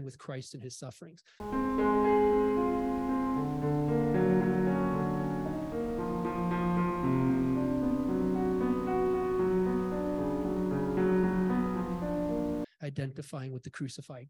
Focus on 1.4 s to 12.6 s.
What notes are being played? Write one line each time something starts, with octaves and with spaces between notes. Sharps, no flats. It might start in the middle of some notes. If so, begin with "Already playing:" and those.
Already playing: G#3
C4
G#3
G#4
C4
F4
C4
C4
D3
D3
A#3
F#3
F#3
C#4
D3
C#4
D#4
A#3
F3
F3
F3
F3
C3
C3
D4
B3
F#3
F#4
B3
F#4
F#4
F#3
B3
D4
C#3
F#3
C#3
F#3
F#3
B3
F3
D4
A#3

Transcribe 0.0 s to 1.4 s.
with Christ and his sufferings,